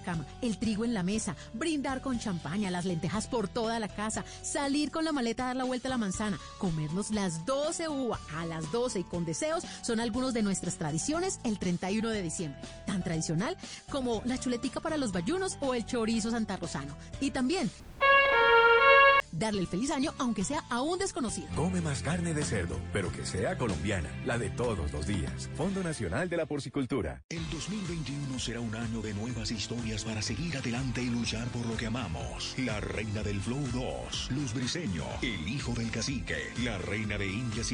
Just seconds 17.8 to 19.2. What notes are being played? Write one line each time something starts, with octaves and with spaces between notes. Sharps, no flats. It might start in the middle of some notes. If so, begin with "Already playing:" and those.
C#5
A#4
C#5